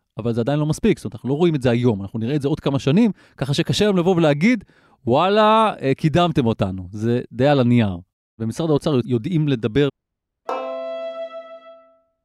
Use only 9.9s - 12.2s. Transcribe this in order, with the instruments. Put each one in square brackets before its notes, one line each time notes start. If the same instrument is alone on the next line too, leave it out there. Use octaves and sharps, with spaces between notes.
[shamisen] C4 [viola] E5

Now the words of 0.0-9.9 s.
אבל זה עדיין לא מספיק, זאת אומרת, אנחנו לא רואים את זה היום, אנחנו נראה את זה עוד כמה שנים, ככה שקשה לנו לבוא ולהגיד, וואלה, קידמתם אותנו, זה די על הנייר. במשרד האוצר יודעים לדבר